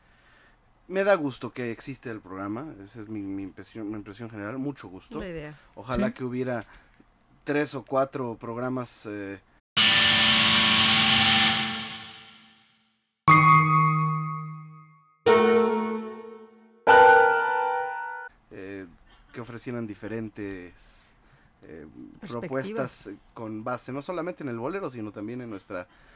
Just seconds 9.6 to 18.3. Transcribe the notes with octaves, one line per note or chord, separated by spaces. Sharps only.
A2 G3
D#3 C#6 D#6 C7
A3 F#4 A#4
A#4 B4 G5 A5 F6 F#6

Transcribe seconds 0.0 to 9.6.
me da gusto que existe el programa, esa es mi, mi impresión, mi impresión general, mucho gusto. Idea. Ojalá Sí. que hubiera tres o cuatro programas eh,